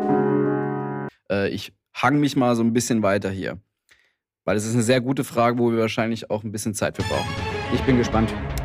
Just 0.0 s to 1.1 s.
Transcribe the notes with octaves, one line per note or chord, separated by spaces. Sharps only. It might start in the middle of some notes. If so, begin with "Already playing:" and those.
Already playing: G#3 D4 F#4
C#3
D4
G#3